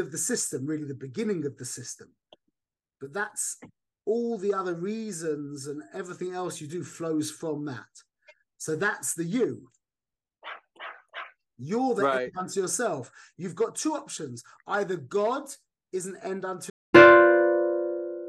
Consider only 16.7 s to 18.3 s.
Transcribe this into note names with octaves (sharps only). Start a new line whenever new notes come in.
F4 B4 C5 D5